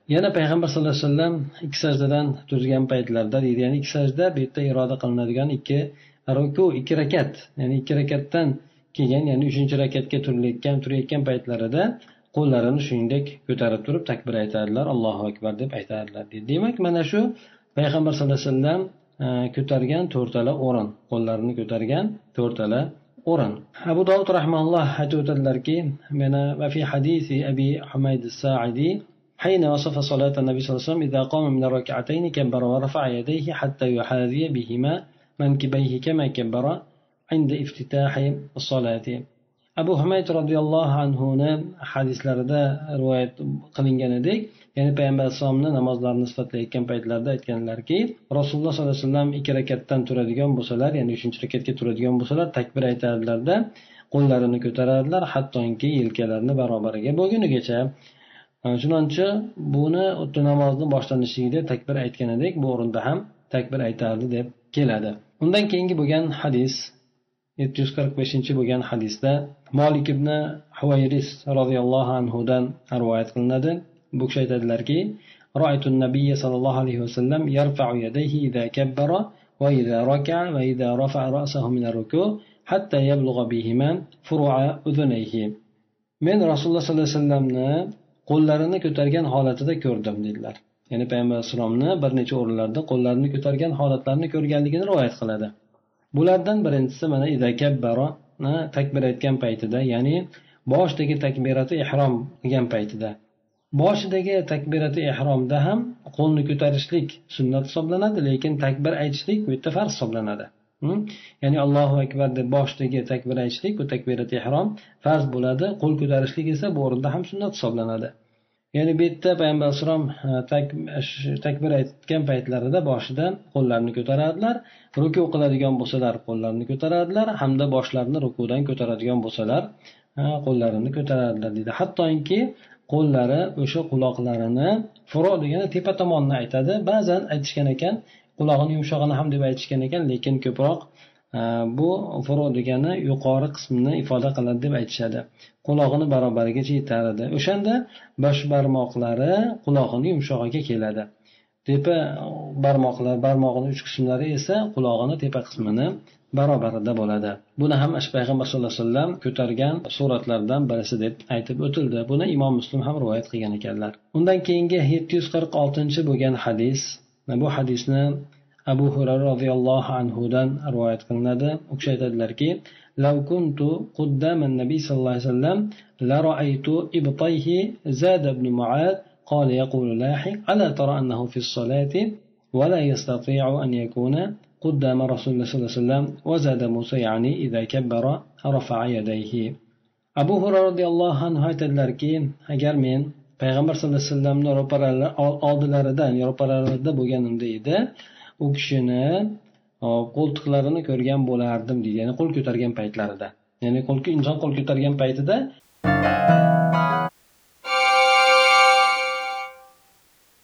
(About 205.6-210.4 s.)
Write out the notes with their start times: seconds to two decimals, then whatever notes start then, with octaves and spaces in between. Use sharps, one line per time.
205.84 F#1 D4 C#5 F5 A6
206.02 C5 D#5 F5 F#5 G#5 E6
206.28 E3 B3 E5 F#6 G#6
206.72 C#5 G#5 B5 D#6 F6
206.90 G#4 F#5
207.68 C5 G5 D6 F6 C#7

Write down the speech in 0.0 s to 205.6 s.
Yana payg'ambar sallallohu alayhi vasallam ikki sajdadan turgan paytlarida deydi ya'ni ikki sajda bu yerda iroda qilinadigan ikki ruku ikki rakat ya'ni ikki rakatdan keyin ya'ni uchinchi rakatga turilayotgan turayotgan paytlarida qo'llarini shuningdek ko'tarib turib takbir aytadilar allohu akbar deb aytadilar deydi demak mana shu payg'ambar sallallohu alayhi vasallam ko'targan to'rtala o'rin qo'llarini ko'targan to'rtala o'rin abu dovud rahmanulloh aytib o'tadilarki mana va fi hadisi abi humayd saidi حين وصف صلاة النبي صلى الله عليه وسلم إذا قام من الركعتين كبر ورفع يديه حتى يحاذي بهما منكبيه كما كبر عند افتتاح الصلاة abu humayd roziyallohu anhuni hadislarida rivoyat qilingan edek ya'ni payg'ambar alayhissalomni namozlarini sifatlayotgan paytlarida aytganlarki rasululloh sollallohu alayhi vasallam ikki rakatdan turadigan bo'lsalar ya'ni uchinchi rakatga turadigan bo'lsalar takbir aytardilarda qo'llarini ko'tarardilar hattoki yelkalarini barobariga bo'lgunigacha. Chunonchi buni namozni boshlanishligida takbir aytgan edik bu o'rinda ham takbir aytardi deb keladi. Undan keyingi bo'lgan hadis. yetti yuz qirq beshinchi bo'lgan hadisda molik ibn huvayris roziyallohu anhudan rivoyat qilinadi bu kishi aytadilarki رأيت النبي صلى الله عليه وسلم يرفع يديه إذا كبر وإذا ركع وإذا رفع رأسه من الركوع حتى يبلغ بهما فروع أذنيه من رسول الله صلى الله عليه وسلم qo'llarini ko'targan holatida ko'rdim dedilar ya'ni payg'ambar alayhissalomni bir necha o'rinlarda qo'llarini ko'targan holatlarini ko'rganligini rivoyat qiladi Bulardan birinchisi mana idakabbaroni takbir aytgan paytida ya'ni boshidagi takbirati ihrom qilgan paytida. Boshidagi takbirati ehromda ham qo'lni ko'tarishlik sunnat hisoblanadi lekin takbir aytishlik bu yerda farz hisoblanadi. Ya'ni allohu akbar deb boshidagi takbir aytishlik bu takbirati ehrom farz bo'ladi qo'l ko'tarishlik esa bu o'rinda ham sunnat hisoblanadi. Ya'ni bu yerda payg'ambar alayhissalom e, takbir aytgan paytlarida boshidan qo'llarini ko'taradilar. Ruku qiladigan bo'lsalar qo'llarini ko'taradilar hamda boshlarini rukudan ko'taradigan bo'lsalar e, qo'llarini ko'taradilar deydi. Hattoki qo'llari o'sha quloqlarini furo degani tepa tomonni aytadi. Ba'zan aytishgan ekan qulog'ini yumshog'ini ham deb aytishgan ekan lekin ko'proq bu furo degani yuqori qismini ifoda qiladi deb aytishadi. Qulog'ini barobarigacha yetardi o'shanda bosh barmoqlari qulog'ini yumshog'iga keladi. Tepa barmoqlar barmog'ini uch qismlari esa qulog'ini tepa qismini barobarida bo'ladi. Buni ham payg'ambar sallallohu alayhi vasallam ko'targan suratlardan birisi deb aytib o'tildi. Buni imom muslim ham rivoyat qilgan ekanlar. Undan keyingi yetti yuz qirq oltinchi bo'lgan hadis bu hadisni abu hurara roziyallohu anhudan rivoyat qilinadi u kishi aytadilarki لو كنت قدام النبي صلى الله عليه وسلم لرأيت إبطيه زاد بن معاذ قال يقول لاحق ألا ترى أنه في الصلاة ولا يستطيع أن يكون قدام رسول الله صلى الله عليه وسلم وزاد موسى يعني إذا كبر رفع يديه abu hurra roziyallohu anhu aytadilarki agar men payg'ambar sallallohu alayhi vasallamni oldilaridan ro'paralarida bo'lganimda edi u kishini qo'ltiqlarini ko'rgan bo'lardim deydi. Ya'ni qo'l ko'targan paytlarida. Ya'ni qo'l inson qo'l ko'targan paytida